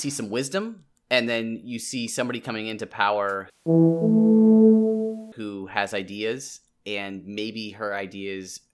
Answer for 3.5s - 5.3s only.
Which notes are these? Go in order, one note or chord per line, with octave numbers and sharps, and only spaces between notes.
E3
A3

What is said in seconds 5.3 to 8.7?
who has ideas, and maybe her ideas